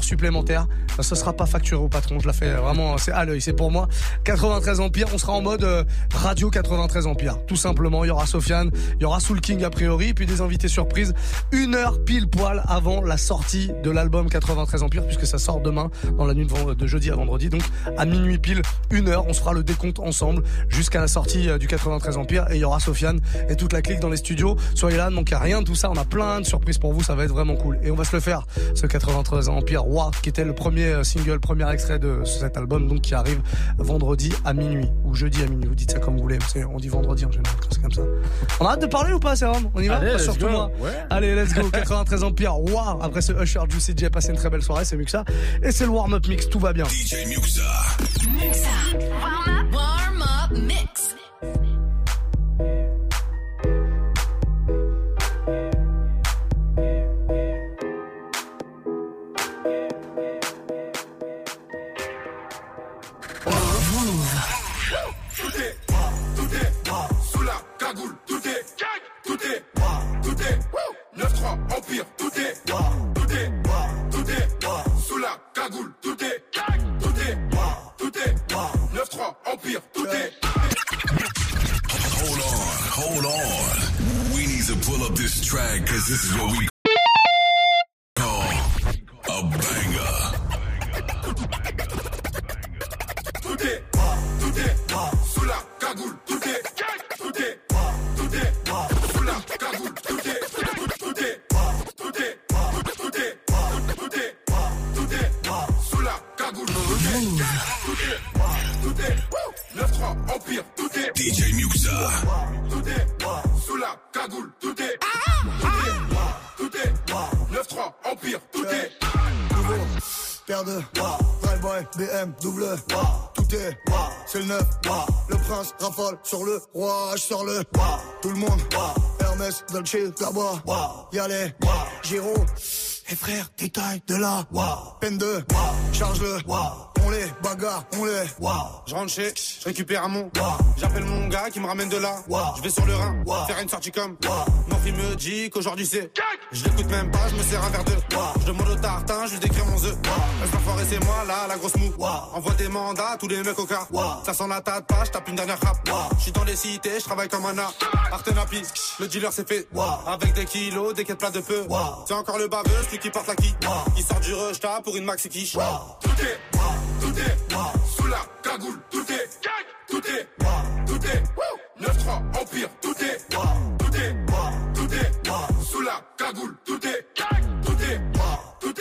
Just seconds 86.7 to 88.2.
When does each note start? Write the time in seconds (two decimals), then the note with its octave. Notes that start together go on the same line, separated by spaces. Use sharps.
86.86 A4
86.96 F5
87.06 A#5
87.16 A5
87.26 F5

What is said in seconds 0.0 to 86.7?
supplémentaire. Euh, Ce sera pas facturé au patron. Je la fais vraiment, c'est à l'œil, c'est pour moi. 93 Empire, on sera en mode euh, radio 93 Empire. Tout simplement, il y aura Sofiane, il y aura Soul King a priori, puis des invités surprises. Une heure pile poil avant la sortie de l'album 93 Empire, puisque ça sort demain dans la nuit de, de jeudi à vendredi. Donc à minuit pile, une heure, on se fera le décompte ensemble jusqu'à la sortie euh, du 93 Empire et il y aura Sofiane et toute la clique dans les studios. Soyez là, ne manquez rien de tout ça. On a plein de surprises pour vous, ça va être vraiment cool. Et on va se le faire, ce 93 Empire Wow, qui était le premier euh, single, premier extrait de cet album, donc qui arrive vendredi à minuit ou jeudi à minuit. Vous dites ça comme vous voulez, c'est- on dit vendredi en général, quand c'est comme ça. On a hâte de parler ou pas, Sérum On y va? Allez, Surtout go. moi. Ouais. Allez, let's go. 93 Empire. Wow. Après ce Usher Juicy J, passez une très belle soirée, c'est mieux que ça. Et c'est le warm-up mix, tout va bien. DJ Muxa. Mix.